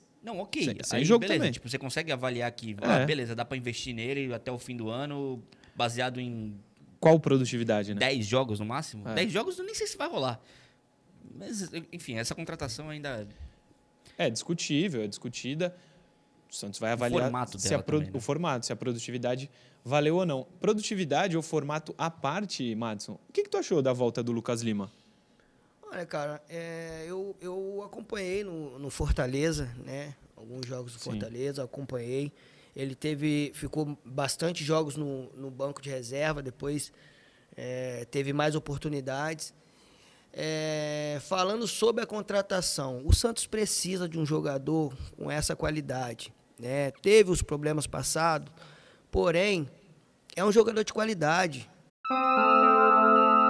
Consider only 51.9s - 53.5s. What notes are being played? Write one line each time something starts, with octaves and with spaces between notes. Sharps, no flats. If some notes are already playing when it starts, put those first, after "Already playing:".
E6
C4 D#6
E6
A3 F6
F6
C4
A3
A3 F6